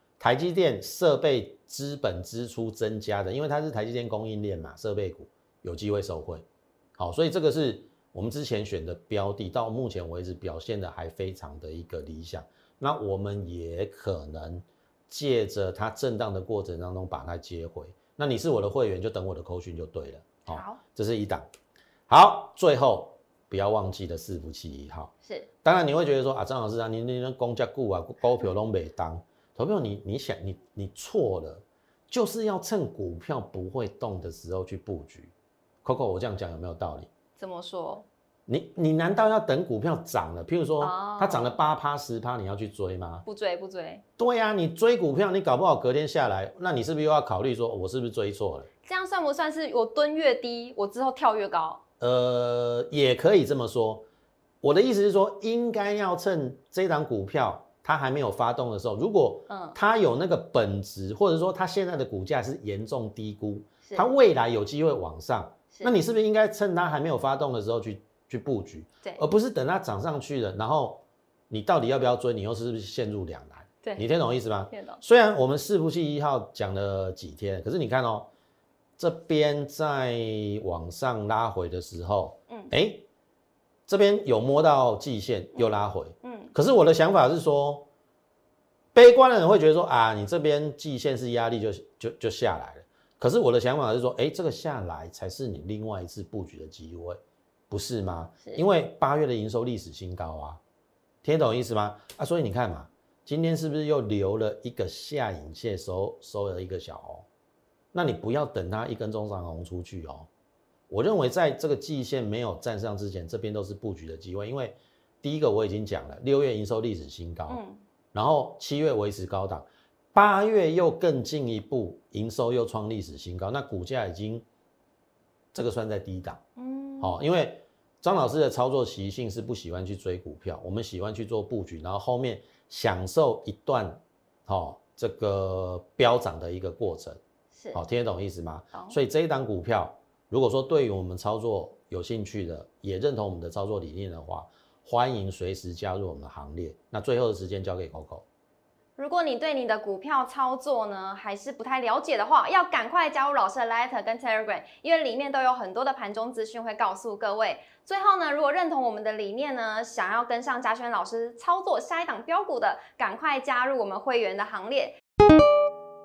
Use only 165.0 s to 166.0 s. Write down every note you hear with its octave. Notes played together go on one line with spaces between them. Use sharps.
G#4
D#4
D5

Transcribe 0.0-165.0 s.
台积电设备资本支出增加的，因为它是台积电供应链嘛，设备股有机会受惠。好，所以这个是我们之前选的标的，到目前为止表现的还非常的一个理想。那我们也可能借着它震荡的过程当中把它接回。那你是我的会员，就等我的扣讯就对了。好，这是一档。好，最后。不要忘记了四福七一哈是，当然你会觉得说啊，张老师啊，你你那公家股啊，股票都没当，投票你你想你你错了，就是要趁股票不会动的时候去布局。Coco，我这样讲有没有道理？怎么说？你你难道要等股票涨了，譬如说它涨了八趴十趴，你要去追吗？不追不追。对呀，你追股票，你搞不好隔天下来，那你是不是又要考虑说，我是不是追错了？这样算不算是我蹲越低，我之后跳越高？呃，也可以这么说。我的意思是说，应该要趁这档股票它还没有发动的时候，如果它有那个本质，或者说它现在的股价是严重低估，它未来有机会往上，那你是不是应该趁它还没有发动的时候去去布局？对，而不是等它涨上去了，然后你到底要不要追？你又是不是陷入两难？对，你听懂意思吗？听懂。虽然我们四福气一号讲了几天，可是你看哦。这边在往上拉回的时候，嗯，哎，这边有摸到季线又拉回，嗯，可是我的想法是说，悲观的人会觉得说啊，你这边季线是压力就就就下来了。可是我的想法是说，哎，这个下来才是你另外一次布局的机会，不是吗？因为八月的营收历史新高啊，听懂意思吗？啊，所以你看嘛，今天是不是又留了一个下影线收收了一个小红？那你不要等它一根中长红出去哦。我认为在这个季线没有站上之前，这边都是布局的机会。因为第一个我已经讲了，六月营收历史新高，嗯，然后七月维持高档，八月又更进一步营收又创历史新高，那股价已经这个算在低档，嗯，好，因为张老师的操作习性是不喜欢去追股票，我们喜欢去做布局，然后后面享受一段好这个飙涨的一个过程。是好，听得懂意思吗？所以这一档股票，如果说对于我们操作有兴趣的，也认同我们的操作理念的话，欢迎随时加入我们的行列。那最后的时间交给 Coco。如果你对你的股票操作呢还是不太了解的话，要赶快加入老师的 Letter 跟 Telegram，因为里面都有很多的盘中资讯会告诉各位。最后呢，如果认同我们的理念呢，想要跟上嘉轩老师操作下一档标股的，赶快加入我们会员的行列。